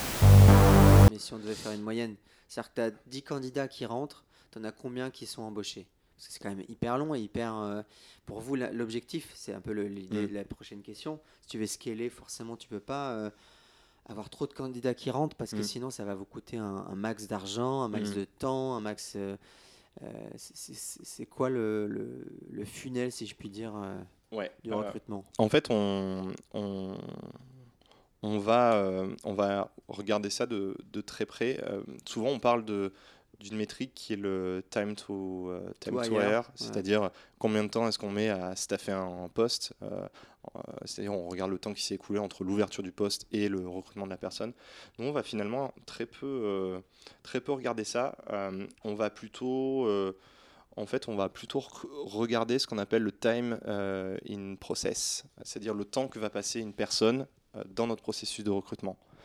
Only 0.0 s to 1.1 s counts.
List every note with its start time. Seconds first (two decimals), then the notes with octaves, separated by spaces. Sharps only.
0.22 G1
0.48 G2
0.73 G2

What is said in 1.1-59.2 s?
Mais si on devait faire une moyenne, c'est-à-dire que tu as 10 candidats qui rentrent, tu en as combien qui sont embauchés? Parce que c'est quand même hyper long et hyper. euh, pour vous, l'objectif, c'est un peu l'idée Mm. de la prochaine question. Si tu veux scaler, forcément, tu peux pas euh, avoir trop de candidats qui rentrent parce que Mm. sinon, ça va vous coûter un, un max d'argent, un max Mm. de temps, un max. euh, c'est- quoi le, le- le funnel, si je puis dire, Ouais. du Euh, recrutement En fait, on, on, on va, euh, on va regarder ça de, de très près. Euh, souvent, on parle de d'une métrique qui est le time to, euh, time To to hire, hire, ouais. c'est-à-dire combien de temps est-ce qu'on met à staffer un poste. euh, euh, c'est-à-dire on regarde le temps qui s'est écoulé entre l'ouverture du poste et le recrutement de la personne. Nous, on va finalement très peu, euh, très peu regarder ça. On va plutôt en fait, on va plutôt rec- regarder ce qu'on appelle le time euh, in process, c'est-à-dire le temps que va passer une personne euh, dans notre processus de recrutement.